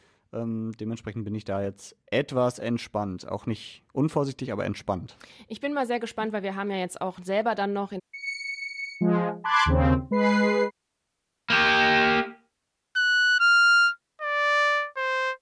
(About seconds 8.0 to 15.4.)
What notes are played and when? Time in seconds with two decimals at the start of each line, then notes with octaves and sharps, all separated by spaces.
8.13 C#7
9.01 F3 G#3
9.44 A5 B5 C6 D6 F#6 G#6
9.66 D#2 C#3 C4
10.11 G#3 B4 C7
11.50 A#3 G4
12.96 F#6
13.40 F6
14.21 D5
14.97 C5